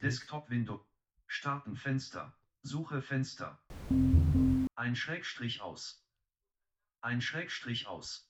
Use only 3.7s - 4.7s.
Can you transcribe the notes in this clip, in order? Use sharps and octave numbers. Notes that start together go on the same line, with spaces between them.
F1 C4
E2 D3
F1 C4